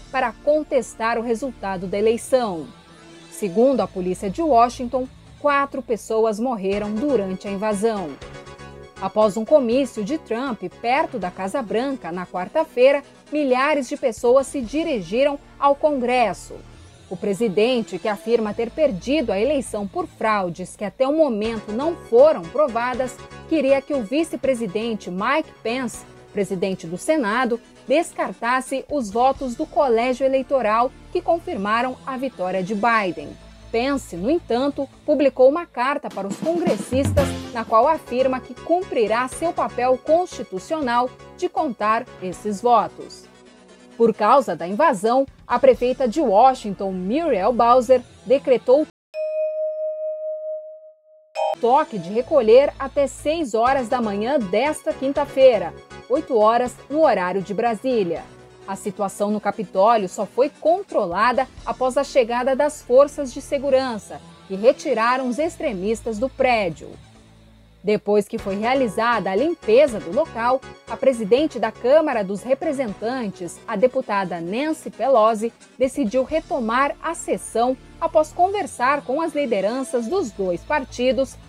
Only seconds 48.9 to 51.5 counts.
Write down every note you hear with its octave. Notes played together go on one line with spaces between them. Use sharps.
D#5
C#5 D#5 E5 G5 G#5 A#5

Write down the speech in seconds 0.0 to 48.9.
para contestar o resultado da eleição. Segundo a polícia de Washington, quatro pessoas morreram durante a invasão. Após um comício de Trump perto da Casa Branca na quarta-feira, milhares de pessoas se dirigiram ao Congresso. O presidente, que afirma ter perdido a eleição por fraudes que até o momento não foram provadas, queria que o vice-presidente Mike Pence, presidente do Senado, descartasse os votos do colégio eleitoral que confirmaram a vitória de Biden. Pence, no entanto, publicou uma carta para os congressistas na qual afirma que cumprirá seu papel constitucional de contar esses votos. Por causa da invasão, a prefeita de Washington, Muriel Bowser, decretou